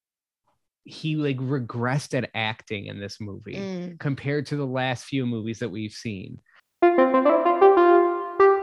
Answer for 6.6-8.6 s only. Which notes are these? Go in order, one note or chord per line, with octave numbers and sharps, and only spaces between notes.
F4
C4
C4
D4
E4
F4
G4
F4
G4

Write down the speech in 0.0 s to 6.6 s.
he like regressed at acting in this movie Mm. compared to the last few movies that we've seen.